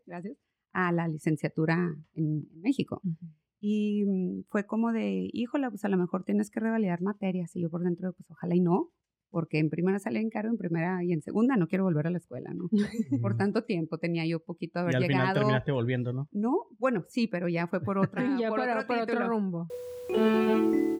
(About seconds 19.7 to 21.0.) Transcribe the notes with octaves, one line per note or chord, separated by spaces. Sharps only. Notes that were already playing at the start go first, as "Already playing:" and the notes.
Already playing: B4
F#4
A3 A4
A4
F#4
E4
D4